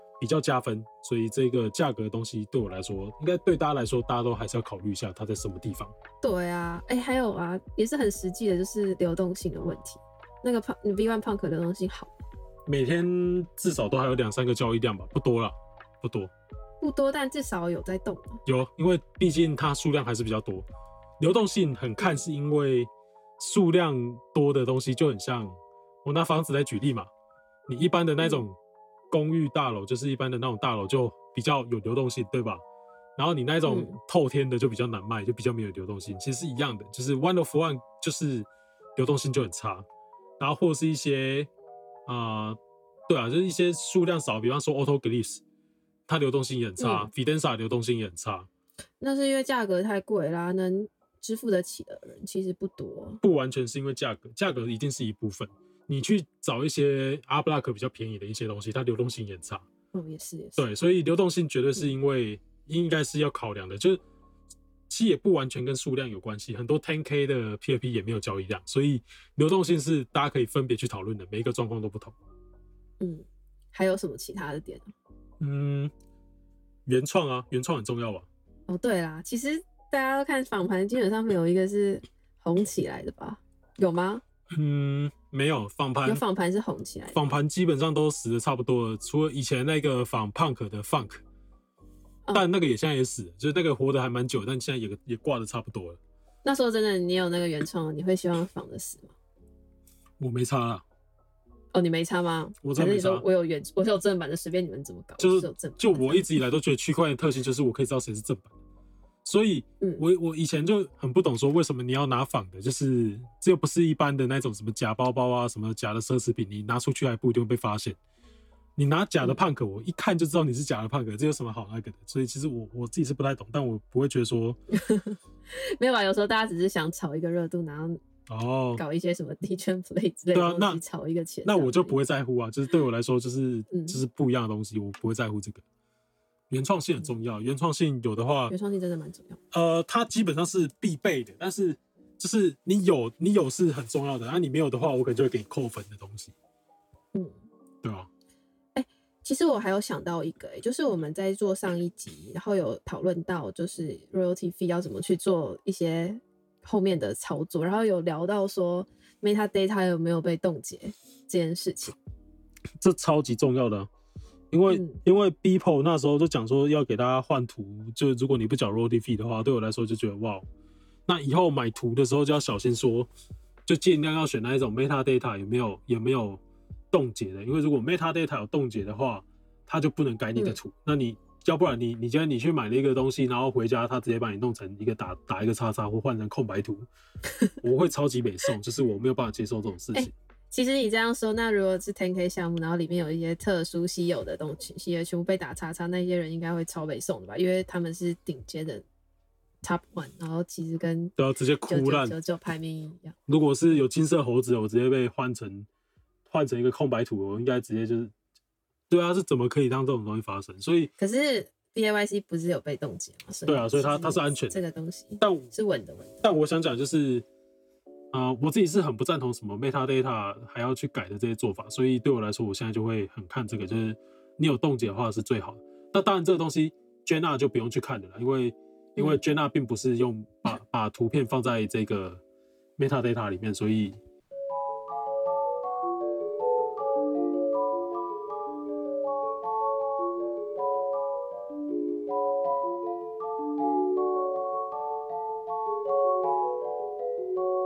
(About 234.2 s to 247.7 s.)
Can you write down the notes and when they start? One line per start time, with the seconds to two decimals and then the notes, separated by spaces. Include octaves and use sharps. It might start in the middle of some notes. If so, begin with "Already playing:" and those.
234.31 C#5
234.50 G#5 B5
234.69 A4
234.88 F5 G#5 D6
235.06 C#5
235.26 F5 A5 D6
235.44 B4
235.63 F#5 C#6
235.83 F4
236.01 A4 D5
236.20 G#4
236.40 B4 F#5 A5
236.58 A4
236.77 C#5 G#5 D6
236.96 D4
237.15 F4 A4 F5
237.34 C#5
237.53 F#5 B5 D6
237.72 F4
237.91 A4 F5 B5 D6
238.10 G#4
238.28 D5 G#5 D6
238.47 D4
238.66 G#4 D5
238.85 C#5
239.04 G#5 C#6
239.23 A4
239.43 F5 A5 C#6
239.61 C#5
239.80 G#5 C#6
239.99 F4
240.18 A4 D5
240.37 G#4
240.56 C#5 F#5 B5
240.74 C#5
240.93 G#5 B5 D6
241.12 B4
241.31 D5 F5
241.50 D4
241.69 F4 G#4
241.88 G#4
242.07 C#5 F#5 B5
242.25 C#5
242.44 F5 B5
242.63 F4
242.83 A4 F5
243.01 A4
243.20 F5 A5 D6
243.39 D4
243.58 F#4 A4 F5 G#5
243.77 F#4
243.96 A4 D5 F#5 C#6
244.15 C#5
244.34 F#5 C#6
244.53 A4
244.72 D5 F#5 A5 D6
244.90 A4
245.10 F5 A5
245.29 A4
245.47 F5 A5 C#6
245.66 G#4
245.85 C#5 F#5 C#6
246.04 F#4
246.22 A4 F5 G#5 B5
246.42 B4
246.61 D5 F#5
246.80 G#4
246.99 B4 F5
247.18 F#4
247.36 C#5 F#5 C#6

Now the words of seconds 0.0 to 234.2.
比较加分。所以这个价格的东西对我来说，应该对大家来说，大家都还是要考虑一下它在什么地方。对啊，哎、还有啊，也是很实际的，就是流动性的问题。那个胖你 V One Punk 流动性好 每天至少都还有两三个交易量吧，不多了，不多。不多，但至少有在动啊。有，因为毕竟它数量还是比较多，流动性很看是因为数量多的东西就很像我拿房子来举例嘛，你一般的那种公寓大楼，就是一般的那种大楼就比较有流动性，对吧？然后你那种嗯透天的就比较难卖，就比较没有流动性，其实是一样的，就是 one of one 就是 流动性就很差，然后或者是一些啊、呃 对啊，就是一些数量少，比方说 Autoglyphs，它流动性也很差、嗯 f i d e n s a 流动性也很差。那是因为价格太贵啦，能支付得起的人其实不多。不完全是因为价格，价格一定是一部分。你去找一些阿布拉克比较便宜的一些东西，它流动性也很差。哦，也是也是。对，所以流动性绝对是因为应该是要考量的，就是其实也不完全跟数量有关系。很多 10K 的 PFP 也没有交易量，所以 流动性是大家可以分别去讨论的，每一个状况都不同。嗯，还有什么其他的点啊？嗯，原创啊，原创很重要吧？哦，对啦，其实大家都看访盘，基本上没有一个是红起来的吧？有吗？嗯，没有仿有盘，访盘是红起来的。仿盘基本上都死的差不多了，除了以前那个仿 Punk 的 Funk，嗯但那个也现在也死了，就是那个活的还蛮久，但现在也也挂的差不多了。那时候真的，你有那个原创，你会希望仿的死吗？我没差啦，哦，你没差吗？我真的没差我有原，我有正版的，随便你们怎么搞，就是。就我一直以来都觉得区块链的特性就是我可以知道谁是正版，所以嗯我我以前就很不懂说为什么你要拿仿的，就是这又不是一般的那种什么假包包啊，什么假的奢侈品，你拿出去还不一定会被发现。你拿假的嗯 punk，我一看就知道你是假的 punk，这有什么好那个的？所以其实我我自己是不太懂，但我不会觉得说没有吧？有时候大家只是想炒一个热度，然后 哦，搞一些什么 D 圈 play 之类对啊那的，炒一个钱。那我就不会。会在乎啊，就是对我来说，就是嗯就是不一样的东西，我不会在乎这个。原创性很重要，原创性有的话原，创性真的蛮重要。呃，它基本上是必备的，但是就是你有你有是很重要的，然后你没有的话，我可能就会给你扣分的东西，嗯，对吧？其实我还有想到一个、欸，就是我们在做上一集，然后有讨论到就是 royalty fee 要怎么去做一些 后面的操作，然后有聊到说 metadata 有没有被冻结 这件事情。这超级重要的啊、因为、嗯因为 Beeple 那时候就讲说要给大家换图，就如果你不缴 royalty fee 的话，对我来说就觉得哇，那以后买图的时候就要小心说，就尽量要选那一种 metadata 有没有有没有 冻结的，因为如果 metadata 有冻结的话，它就不能改你的图，那你。要不然你你今天你去买了一个东西，然后回家他直接把你弄成一个打打一个叉叉或换成空白图，我会超级美送，就是我没有办法接受这种事情。其实你这样说，那如果是 10K 项目，然后里面有一些特殊稀有的东西，稀有全部被打叉叉，那些人应该会超北送的吧？因为他们是顶尖的 Top One，然后其实跟都要直接哭烂。九九排名一样。如果是有金色猴子，我直接被换成换成一个空白图，我应该直接就是对啊，是怎么可以让这种东西发生？所以可是 B A Y C 不是有被冻结吗？对啊所以它它是安全的这个东西但是稳的稳。但我想讲就是，啊、我自己是很不赞同什么 metadata 还要去改的这些做法，所以对我来说，我现在就会很看这个，就是 你有冻结的话是最好的。那当然，这个东西 Jenna 就不用去看的了，因为 因为 Jenna 并不是用把 把图片放在这个 metadata 里面，所以